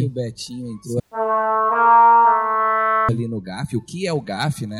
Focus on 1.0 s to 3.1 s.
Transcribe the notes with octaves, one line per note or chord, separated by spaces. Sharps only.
A3
A#3
A3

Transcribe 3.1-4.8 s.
ali no GAF, o que é o GAF, né?